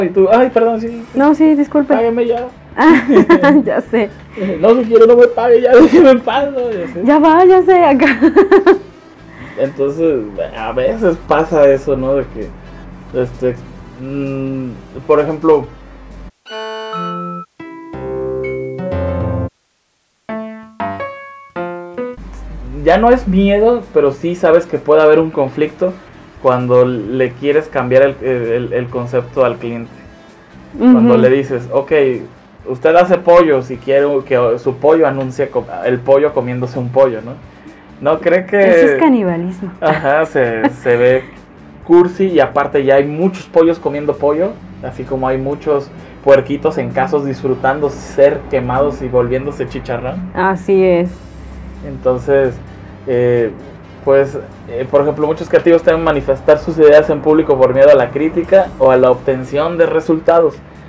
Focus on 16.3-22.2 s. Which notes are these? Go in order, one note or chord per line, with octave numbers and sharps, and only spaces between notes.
A3 F#6
F3 E6 D#7
E4
C2
C#7
F#3
F2
A4
A2
A3
G2
C#5
F3
B3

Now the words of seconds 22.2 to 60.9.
ya no es miedo, pero sí sabes que puede haber un conflicto cuando le quieres cambiar el, el, concepto al cliente. Cuando le dices, ok, usted hace pollo si quiere que su pollo anuncie el pollo comiéndose un pollo, ¿no? No cree que... Eso es canibalismo. Ajá, se, se ve cursi y aparte ya hay muchos pollos comiendo pollo, así como hay muchos puerquitos en casos disfrutando ser quemados y volviéndose chicharrón. Así es. Entonces, eh, pues, eh, por ejemplo, muchos creativos deben manifestar sus ideas en público por miedo a la crítica o a la obtención de resultados.